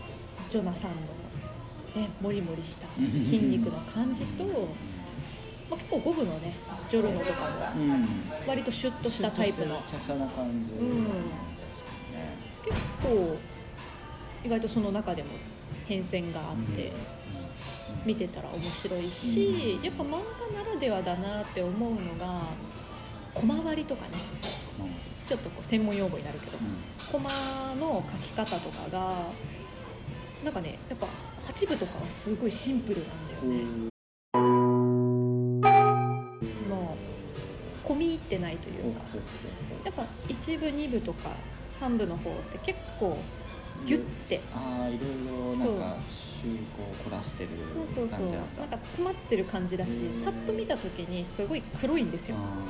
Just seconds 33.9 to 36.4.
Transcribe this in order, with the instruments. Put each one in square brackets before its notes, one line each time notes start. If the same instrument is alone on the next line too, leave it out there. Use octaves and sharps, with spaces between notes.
[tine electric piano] B2 [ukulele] A#4 B5
[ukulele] G#4 G5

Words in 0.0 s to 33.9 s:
ジョナサンの、ね、モリモリした筋肉の感じと、まあ、結構五分のねジョルノとかも割とシュッとしたタイプの。華奢な感じ、うん。ね。結構意外とその中でも変遷があって。見てたら面白いし、やっぱ漫画ならではだなって思うのがコマ割りとかねちょっとこう専門用語になるけど、コマの書き方とかがなんかねやっぱ 8部とかはすごいシンプルなんだよね、